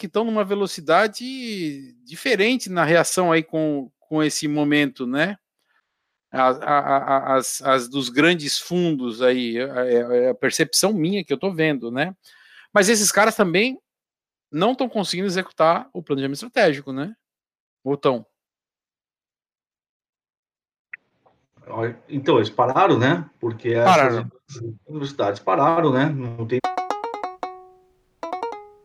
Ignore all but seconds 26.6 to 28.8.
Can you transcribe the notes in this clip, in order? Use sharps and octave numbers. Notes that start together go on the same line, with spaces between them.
F#4
F#4
G#4
A#4
G#4
F#4
F#4
E4
F#4
A#4
G#4